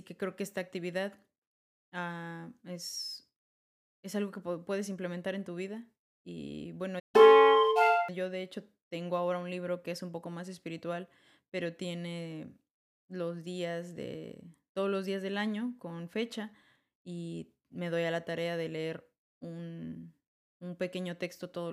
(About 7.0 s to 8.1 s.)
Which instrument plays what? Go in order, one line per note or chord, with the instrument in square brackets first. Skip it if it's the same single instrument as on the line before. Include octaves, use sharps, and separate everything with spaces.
[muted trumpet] C#4 [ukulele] A4 [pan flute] C6
[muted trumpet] F5 [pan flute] A5